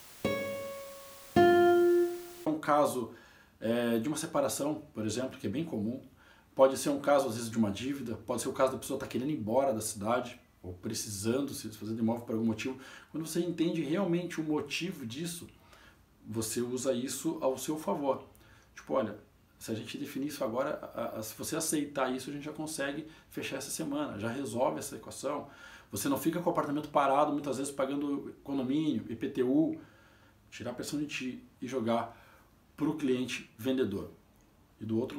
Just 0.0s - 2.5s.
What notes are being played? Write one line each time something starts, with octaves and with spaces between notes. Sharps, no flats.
C#5
F4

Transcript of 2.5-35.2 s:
um caso é, de uma separação, por exemplo, que é bem comum. Pode ser um caso, às vezes, de uma dívida, pode ser o caso da pessoa estar tá querendo ir embora da cidade, ou precisando se fazer de imóvel por algum motivo. Quando você entende realmente o motivo disso, você usa isso ao seu favor. Tipo, olha, se a gente definir isso agora, a, a, se você aceitar isso, a gente já consegue fechar essa semana, já resolve essa equação. Você não fica com o apartamento parado, muitas vezes pagando condomínio, IPTU, tirar a pressão de ti e jogar para o cliente vendedor. E do outro